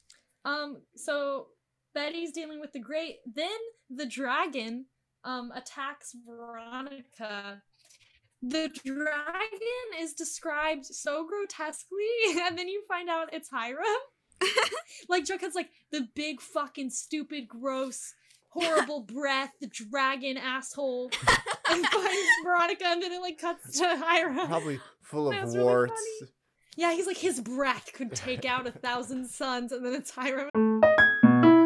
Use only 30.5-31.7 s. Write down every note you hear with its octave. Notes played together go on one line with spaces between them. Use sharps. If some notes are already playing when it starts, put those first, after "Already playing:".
A3
D#5
G#6
B2
E4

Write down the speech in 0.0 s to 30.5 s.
um, so Betty's dealing with the grate. Then the dragon, um, attacks Veronica. The dragon is described so grotesquely, and then you find out it's Hiram. like Jughead's like the big fucking stupid, gross, horrible breath, the dragon asshole, and finds Veronica, and then it like cuts to Hiram. Probably full of That's really warts. funny. Yeah, he's like his breath could take out a thousand suns, and then it's Hiram.